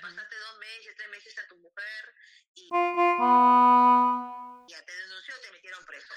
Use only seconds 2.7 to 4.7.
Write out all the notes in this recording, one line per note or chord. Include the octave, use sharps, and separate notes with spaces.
F4
F4
B3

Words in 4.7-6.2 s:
ya te denunció, te metieron preso.